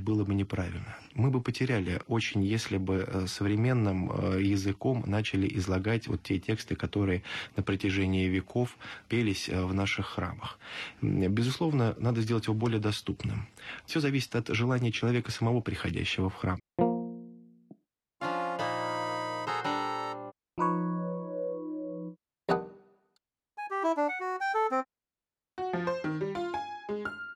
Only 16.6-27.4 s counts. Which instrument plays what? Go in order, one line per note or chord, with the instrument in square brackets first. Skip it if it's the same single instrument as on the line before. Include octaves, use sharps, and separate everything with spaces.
[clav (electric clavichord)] F3 A#3
[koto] F3 D4 F5 [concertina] C#4 F4
[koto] A#2 A#3 [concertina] D#4 B5
[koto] F#4 C5 [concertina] G#4 A4 A#5
[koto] G3 D4 [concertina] A4 A#5
[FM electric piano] F3 D#4 B4 C#5
[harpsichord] C2 D#3 B3 D4 F#5 D#6
[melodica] G#5
G4
E4
D4
F#5
F#4
G5
A4
C4
[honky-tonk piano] F#4
F3
C5
D#3
G3
F4
G#5
G#3
F6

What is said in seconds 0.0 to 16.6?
было бы неправильно. Мы бы потеряли очень, если бы современным языком начали излагать вот те тексты, которые на протяжении веков пелись в наших храмах. Безусловно, надо сделать его более доступным. Все зависит от желания человека самого приходящего в храм.